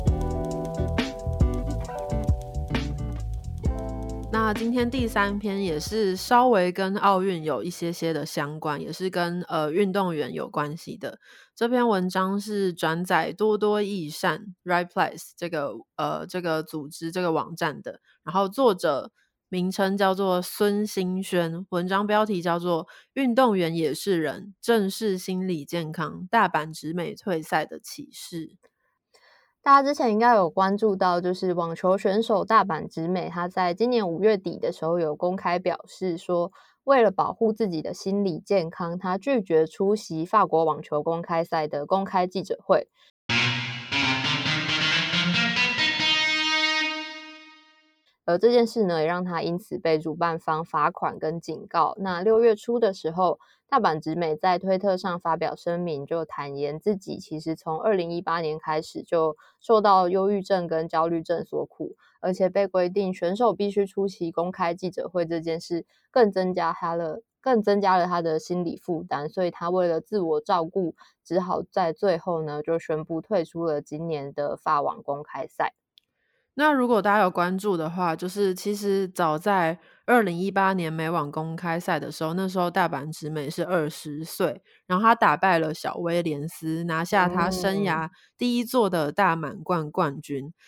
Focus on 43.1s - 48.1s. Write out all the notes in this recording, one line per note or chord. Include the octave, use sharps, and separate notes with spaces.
A#2
B2
C#3
C3
D3
D#3
D#3
D#3
E3
F3
A#3
B3
D#4
D#4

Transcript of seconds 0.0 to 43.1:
今天第三篇也是稍微跟奥运有一些些的相关，也是跟呃运动员有关系的。这篇文章是转载多多益善 Right Place 这个呃这个组织这个网站的，然后作者 名称叫做孙兴轩，文章标题叫做《运动员也是人，正视心理健康，大阪直美退赛的启示》。大家之前应该有关注到，就是网球选手大阪直美，他在今年五月底的时候有公开表示说，为了保护自己的心理健康，他拒绝出席法国网球公开赛的公开记者会。